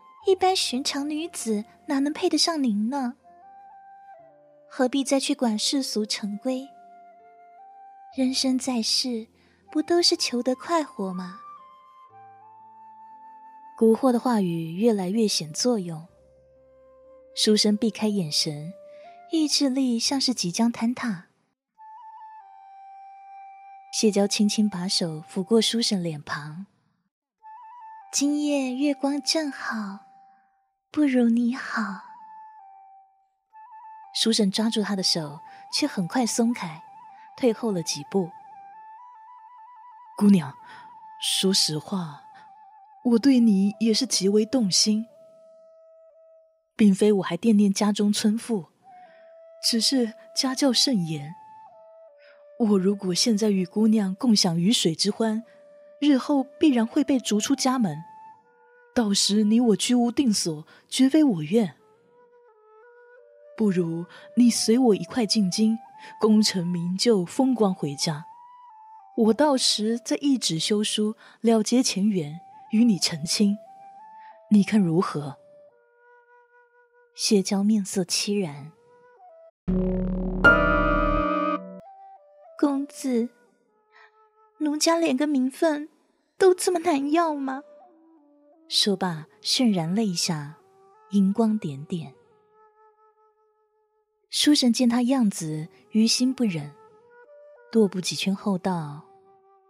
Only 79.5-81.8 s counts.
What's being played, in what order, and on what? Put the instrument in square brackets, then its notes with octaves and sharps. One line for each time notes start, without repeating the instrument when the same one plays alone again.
[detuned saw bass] D#1 [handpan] F#3
[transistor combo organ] D4 D#4 [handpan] B4 D5 E5 [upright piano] F6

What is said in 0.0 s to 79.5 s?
一般寻常女子哪能配得上您呢？何必再去管世俗成规？人生在世，不都是求得快活吗？蛊惑的话语越来越显作用，书生避开眼神，意志力像是即将坍塌。谢娇轻轻把手抚过书生脸庞，今夜月光正好，不如你好。书生抓住他的手，却很快松开，退后了几步。姑娘，说实话。我对你也是极为动心，并非我还惦念家中村妇，只是家教甚严。我如果现在与姑娘共享鱼水之欢，日后必然会被逐出家门，到时你我居无定所，绝非我愿。不如你随我一块进京，功成名就，风光回家，我到时再一纸休书，了结前缘。与你成亲，你看如何？谢娇面色凄然。